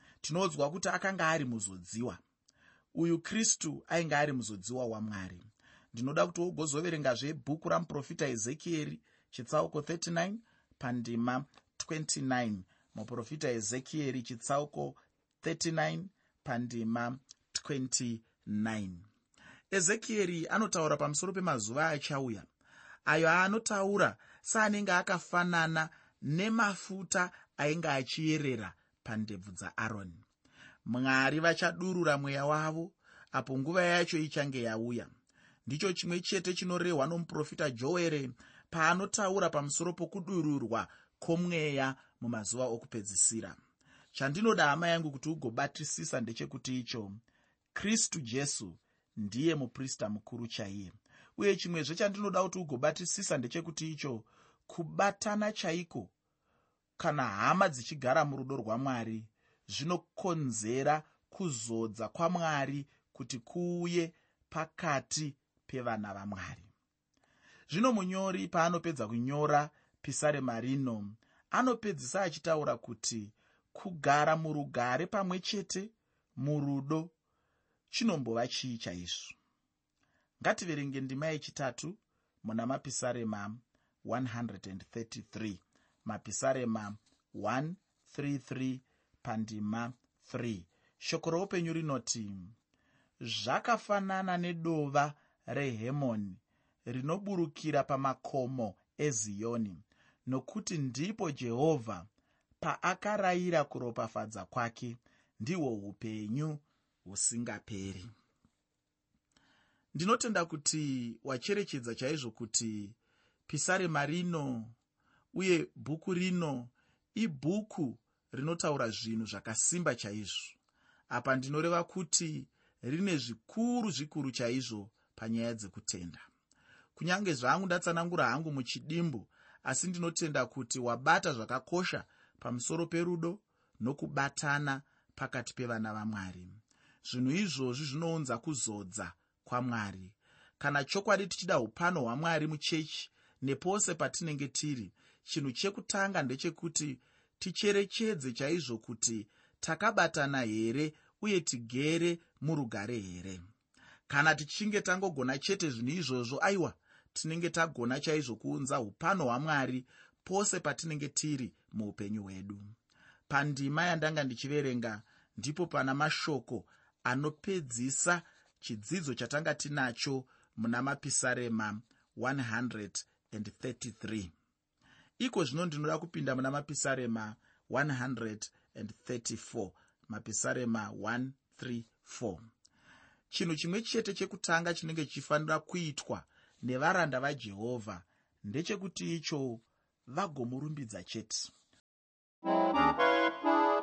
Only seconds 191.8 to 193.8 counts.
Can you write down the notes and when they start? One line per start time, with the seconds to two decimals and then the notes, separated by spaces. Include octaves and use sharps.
192.45 F#3 G#3 C4 E4
192.74 D#2 C#4 D4 G#4 A#5 D6
192.99 E4 B4 C#5 F5 C6 C#6
193.44 D4 E4 G#4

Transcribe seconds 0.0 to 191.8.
tinonzwa kuti akanga ari muzodziwa. Uyu kristu ainge ari muzodziwa wamwari. Ndinoda kuti wogozoverengazve bhuku ramuprofita ezekieri chitsauko 39 pandima 29 muprofita ezekieri chitsauko 39 pandima 29 ezekieri anotaura pamusoro pemazuva achauya ayo aanotaura seanenge akafanana nemafuta ainge achiyerera pandebvu dzaaroni. Mwari vachadurura mweya wavo apo nguva yacho ichange yauya. Ndicho chimwe chete chinorehwa nomuprofita joere paanotaura pamusoro pokudururwa kwomweya mumazuva okupedzisira. Chandinoda hama yangu kuti ugobatisisa ndechekuti icho. Kristu jesu ndiye muprista mukuru chaiye uye chimwezve chandinoda kuti ugobatisisa ndechekuti icho kubatana chaiko? Kana hama dzichigara murudo rwamwari zvinokonzera kuzodza kwamwari kuti kuuye pakati pevana vamwari zvino munyori paanopedza kunyora pisarema rino anopedzisa achitaura kuti kugara murugare pamwe chete murudo chinombova chii chaizvo ngativerenge ndima yechitatu muna mapisarema 133 mapisarema 133 pandima 3 shoko roupenyu rinoti zvakafanana nedova rehemoni rinoburukira pamakomo eziyoni nokuti ndipo jehovha paakarayira kuropafadza kwake ndihwo upenyu husingaperi ndinotenda kuti wacherechedza chaizvo kuti pisarema rino uye bhuku rino ibhuku rinotaura zvinhu zvakasimba chaizvo. Apa ndinoreva kuti rine zvikuru zvikuru chaizvo panyaya dzekutenda. Kunyange zvangu ndatsanangura hangu muchidimbu asi ndinotenda kuti wabata zvakakosha pamusoro perudo nokubatana pakati pevana vamwari. Zvinhu izvozvi zvinounza kuzodza kwamwari. Kana chokwadi tichida upano hwamwari muchechi nepose patinenge tiri chinhu chekutanga ndechekuti ticherechedze chaizvo kuti takabatana here uye tigere murugare here. Kana tichinge tangogona chete zvinhu izvozvo aiwa tinenge tagona chaizvo kuunza upano hwamwari pose patinenge tiri muupenyu hwedu. Pandima yandanga ndichiverenga ndipo pana mashoko anopedzisa chidzidzo chatanga tinacho muna mapisarema 133 iko zvino ndinoda kupinda muna mapisarema 134 mapisarema 134 chinhu chimwe chete chekutanga chinenge chichifanira kuitwa nevaranda vajehovha ndechekuti icho vagomurumbidza chete.